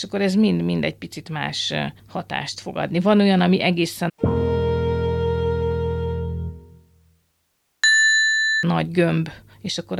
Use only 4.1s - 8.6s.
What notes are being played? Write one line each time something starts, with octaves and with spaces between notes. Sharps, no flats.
E2 B2 G#3 A#4
A6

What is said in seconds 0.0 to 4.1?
akkor ez mind-mind egy picit más hatást fog adni. Van olyan, ami egészen